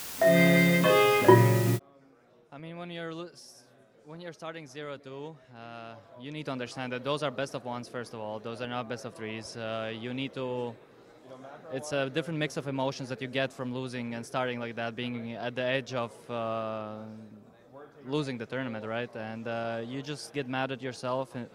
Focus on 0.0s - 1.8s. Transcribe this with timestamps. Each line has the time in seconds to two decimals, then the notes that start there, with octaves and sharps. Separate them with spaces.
0.22 C#3 F3 C5 E5
0.84 G#4 C5 D#5 C#6
1.25 A#2 C#3 F#3 F4 D5